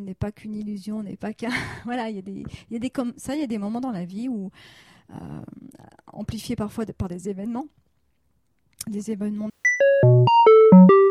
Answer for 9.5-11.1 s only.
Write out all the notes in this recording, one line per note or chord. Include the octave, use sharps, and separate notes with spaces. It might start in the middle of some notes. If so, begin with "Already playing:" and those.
B6
C#5
B2
A#5
A4
F#3
G4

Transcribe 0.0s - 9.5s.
n'est pas qu'une illusion, n'est pas qu'un. voilà, il y a des, il y a des comme ça, il y a des moments dans la vie où euh, amplifiés parfois par des événements, des événements